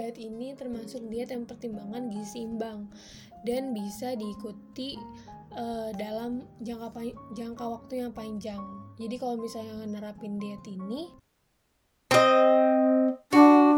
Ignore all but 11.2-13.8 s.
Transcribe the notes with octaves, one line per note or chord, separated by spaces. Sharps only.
C4 D#5
D4 F#4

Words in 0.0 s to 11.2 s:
diet ini termasuk diet yang pertimbangan gizi seimbang dan bisa diikuti uh, dalam jangka jangka waktu yang panjang. Jadi kalau misalnya nerapin diet ini,